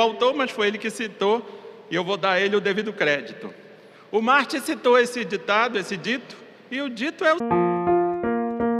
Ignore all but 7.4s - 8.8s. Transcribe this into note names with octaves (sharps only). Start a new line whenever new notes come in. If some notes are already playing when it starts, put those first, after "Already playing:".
Already playing: A#3
F3
F4
A#3
A#3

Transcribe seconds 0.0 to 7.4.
autor, mas foi ele que citou, e eu vou dar a ele o devido crédito. O Martin citou esse ditado, esse dito, e o dito é o